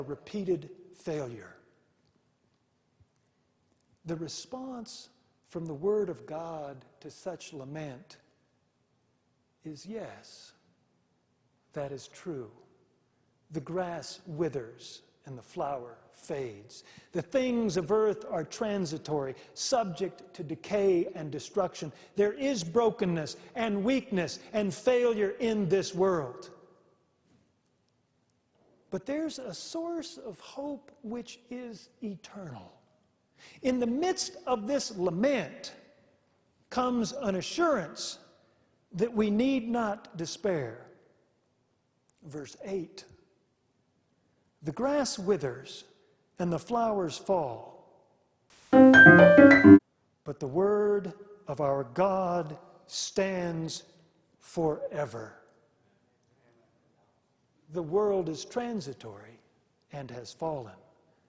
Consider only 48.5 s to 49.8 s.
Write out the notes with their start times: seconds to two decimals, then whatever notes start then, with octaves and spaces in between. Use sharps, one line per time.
48.73 C4
48.94 G6
49.06 F3
49.19 D5
49.37 C#4
49.51 B6
49.64 G2